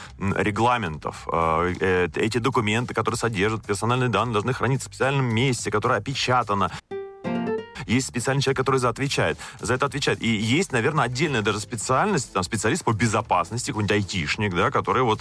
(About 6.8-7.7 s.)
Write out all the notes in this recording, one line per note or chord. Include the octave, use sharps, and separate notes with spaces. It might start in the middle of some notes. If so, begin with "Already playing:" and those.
G4
C3 F3 A#3 C5
A#4
A4
A#4